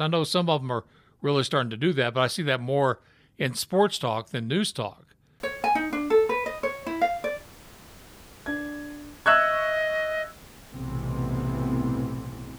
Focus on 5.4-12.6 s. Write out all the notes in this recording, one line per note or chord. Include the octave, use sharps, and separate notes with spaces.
C#5
G#5
D#4
D4
A4
B4
D#5
C#5
E4
F5
D5
D4 G#6
D#5 E5 C#6 E6 F#6 G#6
B1 A2 C3 E3 B3 C4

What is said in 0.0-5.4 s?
I know some of them are really starting to do that, but I see that more in sports talk than news talk